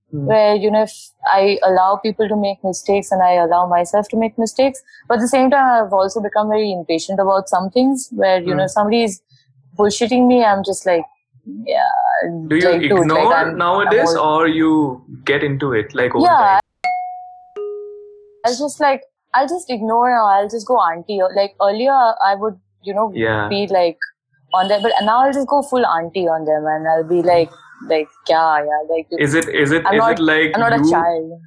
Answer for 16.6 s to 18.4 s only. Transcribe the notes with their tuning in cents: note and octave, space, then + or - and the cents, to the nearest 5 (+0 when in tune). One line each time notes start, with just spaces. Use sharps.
F#5 -25
G#4 -10